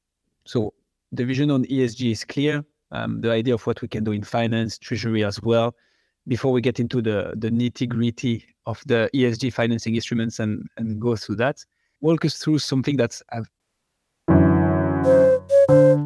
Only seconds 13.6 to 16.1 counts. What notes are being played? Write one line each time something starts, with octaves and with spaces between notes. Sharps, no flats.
F#2 D3 E3
C5
C#5
D3 C5